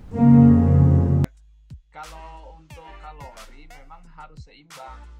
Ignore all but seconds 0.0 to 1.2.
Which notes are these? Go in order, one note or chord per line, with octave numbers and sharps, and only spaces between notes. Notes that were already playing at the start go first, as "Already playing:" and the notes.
F1 F2 C#3 A#3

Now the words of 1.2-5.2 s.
Ya kalau untuk kalori memang harus seimbang.